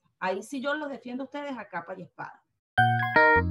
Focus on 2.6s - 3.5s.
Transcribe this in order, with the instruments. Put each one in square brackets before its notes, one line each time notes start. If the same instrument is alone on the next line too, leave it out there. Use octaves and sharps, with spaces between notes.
[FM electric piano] A#2 F#5 G6
C6 G#6
[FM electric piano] D#4 [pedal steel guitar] A#4
[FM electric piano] F2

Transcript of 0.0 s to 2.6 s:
Ahí sí yo los defiendo a ustedes a capa y espada.